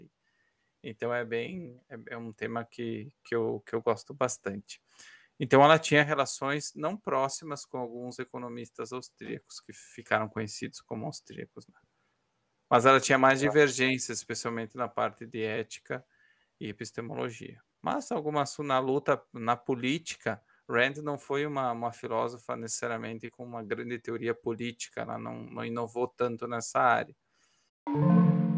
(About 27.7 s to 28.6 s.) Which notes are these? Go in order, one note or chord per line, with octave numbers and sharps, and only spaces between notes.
D4
D3
F3
A3
D#3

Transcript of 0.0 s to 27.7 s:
E, então é bem é, é, um tema que, que, eu, que eu gosto bastante. Então ela tinha relações não próximas com alguns economistas austríacos que ficaram conhecidos como austríacos, né? mas ela tinha mais divergências, especialmente na parte de ética e epistemologia. Mas algumas na luta na política, Rand não foi uma, uma filósofa necessariamente com uma grande teoria política, ela não, não inovou tanto nessa área.